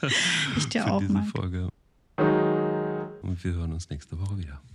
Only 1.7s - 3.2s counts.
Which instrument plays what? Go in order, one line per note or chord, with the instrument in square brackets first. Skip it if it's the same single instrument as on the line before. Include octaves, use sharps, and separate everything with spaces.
[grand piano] D#3 F#3 G#3 D#4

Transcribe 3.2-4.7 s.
Und wir hören uns nächste Woche wieder.